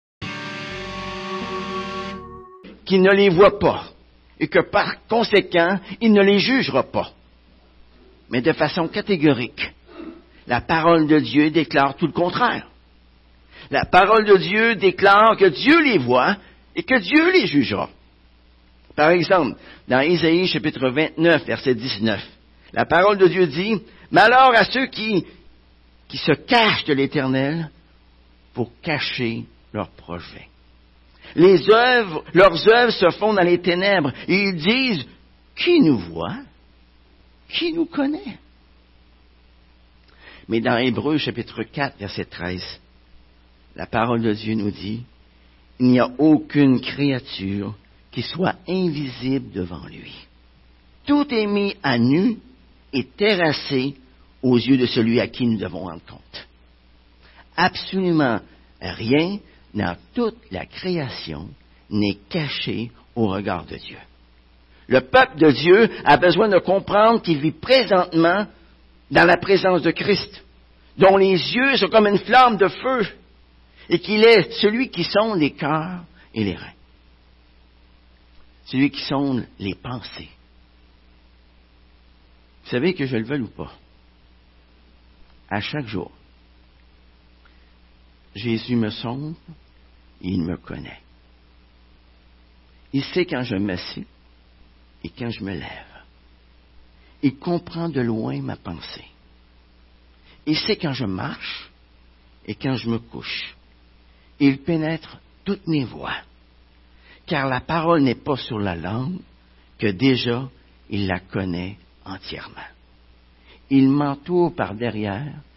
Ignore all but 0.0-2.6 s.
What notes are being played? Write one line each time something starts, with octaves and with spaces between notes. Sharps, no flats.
A2 D3 F#3 G3
F#1 F#4
D1 A#3